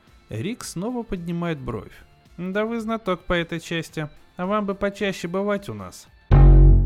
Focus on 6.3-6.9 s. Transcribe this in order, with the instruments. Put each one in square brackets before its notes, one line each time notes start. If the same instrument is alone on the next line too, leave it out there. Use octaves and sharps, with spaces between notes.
[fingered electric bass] F#1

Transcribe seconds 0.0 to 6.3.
Рик снова поднимает бровь. «Да вы знаток по этой части, а вам бы почаще бывать у нас».